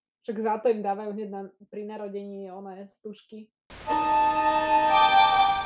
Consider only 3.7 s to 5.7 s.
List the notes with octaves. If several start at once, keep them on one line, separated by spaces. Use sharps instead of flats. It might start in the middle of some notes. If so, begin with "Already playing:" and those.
D#4 D#5 A5
G5 D6